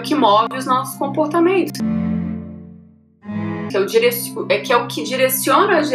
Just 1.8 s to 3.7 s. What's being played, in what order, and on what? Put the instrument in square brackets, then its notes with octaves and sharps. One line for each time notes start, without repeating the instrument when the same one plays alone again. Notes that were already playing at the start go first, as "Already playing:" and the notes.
Already playing: [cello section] F2 D3 F3 A3
G#2 E3 G#3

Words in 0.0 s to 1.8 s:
que move os nossos comportamentos,